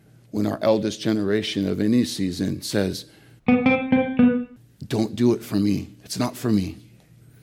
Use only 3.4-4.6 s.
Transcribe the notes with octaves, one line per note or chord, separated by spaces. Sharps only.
B3
C4
C4
B3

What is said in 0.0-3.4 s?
when our eldest generation of any season says,